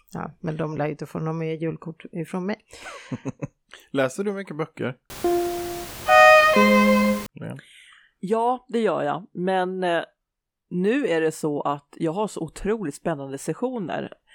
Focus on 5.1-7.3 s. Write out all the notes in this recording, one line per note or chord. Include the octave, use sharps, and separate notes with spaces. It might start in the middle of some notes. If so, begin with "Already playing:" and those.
F4
D#5 F#5
G#3 C5